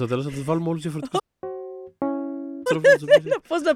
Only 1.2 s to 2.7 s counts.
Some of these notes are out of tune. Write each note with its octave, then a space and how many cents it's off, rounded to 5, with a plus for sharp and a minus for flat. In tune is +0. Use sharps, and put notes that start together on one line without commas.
F#4 +30 C5 +30
C#4 +0 E4 +0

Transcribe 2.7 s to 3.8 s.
τρόπους να τους την... Πώς να